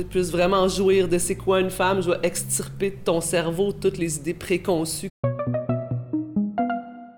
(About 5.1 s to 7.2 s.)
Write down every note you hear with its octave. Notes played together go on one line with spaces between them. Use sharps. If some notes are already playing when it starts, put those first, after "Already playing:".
B2 C#5
D5
B2
D#5
B2 E5
B2
D#4
G#3
B3 F5
F5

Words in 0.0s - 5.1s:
puisses vraiment jouir de c'est quoi une femme, je vais extirper de ton cerveau toutes les idées préconçues